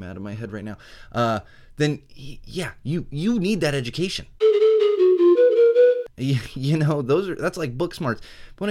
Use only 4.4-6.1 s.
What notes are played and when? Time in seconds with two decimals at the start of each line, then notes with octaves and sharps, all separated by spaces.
4.41 A4
4.52 G#4
4.60 A4
4.79 G#4
4.98 F#4
5.17 F4
5.36 B4
5.51 A4
5.55 A#4
5.74 B4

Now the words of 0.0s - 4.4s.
out of my head right now. Uh, then yeah, you you need that education.